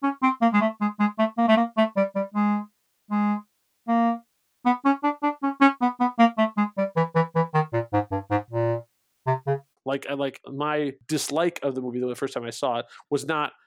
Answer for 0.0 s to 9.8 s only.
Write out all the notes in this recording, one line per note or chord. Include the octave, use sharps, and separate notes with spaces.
C#4
C4
A#3
G#3
A3
G#3
G#3
A3
A#3
A3
A#3
A3
G3
G3
G#3
G#3
A#3
B3
C#4
D4
D4
C#4
C#4
B3
B3
A#3
A3
G#3
G3
E3
E3
E3
D#3
A#2
G#2
G2
G#2
A#2
C3
C#3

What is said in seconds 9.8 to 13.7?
Like, like my dislike of the movie the first time I saw it was not